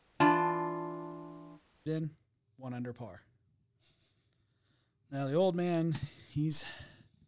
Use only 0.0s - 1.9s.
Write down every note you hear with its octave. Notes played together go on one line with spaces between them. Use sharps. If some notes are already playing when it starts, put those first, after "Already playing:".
E3 D4 F4 D5 A5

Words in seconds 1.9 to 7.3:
in, one under par. Now the old man, he's